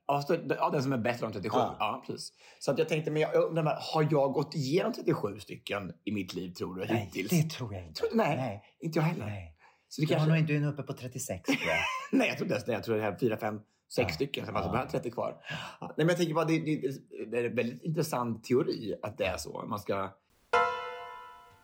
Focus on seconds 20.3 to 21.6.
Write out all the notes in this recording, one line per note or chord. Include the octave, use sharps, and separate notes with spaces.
B4 F5 A5 C6 E6